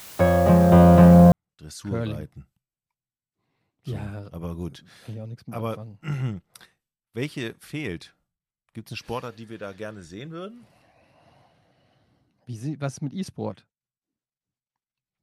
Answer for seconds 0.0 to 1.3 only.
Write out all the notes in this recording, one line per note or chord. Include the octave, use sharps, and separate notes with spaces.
F2 C#5
F3 G#3
F2
F3 G#3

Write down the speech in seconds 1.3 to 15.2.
Dressurreiten. So, Ja. aber gut. Kann ich auch nichts mit Aber anfangen. welche fehlt? Gibt es eine Sportart, die wir da gerne sehen würden? Wie sie, was mit E-Sport?